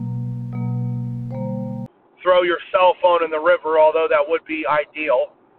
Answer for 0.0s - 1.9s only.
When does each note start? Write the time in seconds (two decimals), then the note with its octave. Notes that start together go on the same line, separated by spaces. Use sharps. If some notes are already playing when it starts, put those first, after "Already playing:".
Already playing: B2 F#3 A#3
0.52 B2 F#3 A#3
1.31 D3 G3 A#3 C5